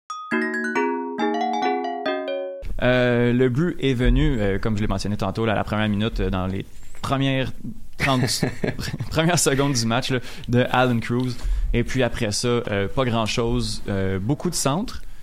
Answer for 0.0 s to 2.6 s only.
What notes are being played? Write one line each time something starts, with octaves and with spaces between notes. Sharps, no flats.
D#6
A#3 D#4 F#4 G#6
A#6
G#6
F#6
C4 F4 G#4 A#5
A#3 D#4 G#4 G#5
F5
F#5
G#5
C4 F4 G#4 F#5
F5
C#4 F#4 D#5
C#5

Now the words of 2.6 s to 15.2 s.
Euh, le but est venu, euh, comme je l'ai mentionné tantôt, là, à la première minute, dans les premières 30 premières secondes du match là, de Alan Cruz Et puis après ça, euh, pas grand-chose. Euh, beaucoup de centres.